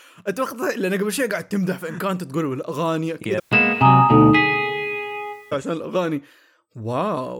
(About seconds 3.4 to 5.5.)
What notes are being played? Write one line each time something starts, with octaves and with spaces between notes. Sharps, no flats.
G#3 A#3 B3 E7
C3 F#3 G#5 A#5 D#6
D2 B2 D#4 A4 D#6
G#4 B6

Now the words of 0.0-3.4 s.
أتوقع لأن قبل شوي قاعد تمدح في إنكانتو تقول الأغاني أكيد.